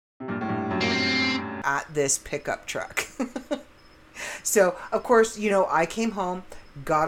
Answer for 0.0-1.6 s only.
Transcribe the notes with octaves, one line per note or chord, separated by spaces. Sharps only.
C3
G2 A#2
A2
G2
F#2
A#3
C4